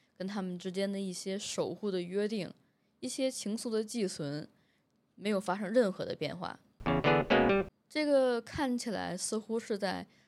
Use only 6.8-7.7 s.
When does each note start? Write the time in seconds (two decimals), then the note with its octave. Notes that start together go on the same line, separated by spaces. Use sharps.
6.86 E2 C#3
7.04 D3 E3 B3 D4 G#4
7.30 B2 G#3 A#3 B3 C#4
7.49 G3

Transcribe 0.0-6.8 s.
跟他们之间的一些守护的约定，一些情愫的寄存，没有发生任何的变化。